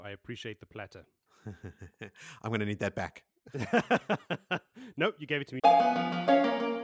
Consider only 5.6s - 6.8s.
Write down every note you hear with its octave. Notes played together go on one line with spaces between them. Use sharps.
F3 F5 G#5
B3
F3
F3
C#4 C#5 F5
A#3
A#3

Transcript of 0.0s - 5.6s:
I appreciate the platter. I'm going to need that back. nope, you gave it to me.